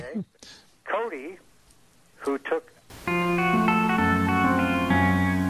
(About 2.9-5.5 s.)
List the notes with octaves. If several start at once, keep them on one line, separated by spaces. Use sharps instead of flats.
F3 F4
F#4
A3
A4
F#4
F#2 A4
F#4
C4
F4
F#2 C#4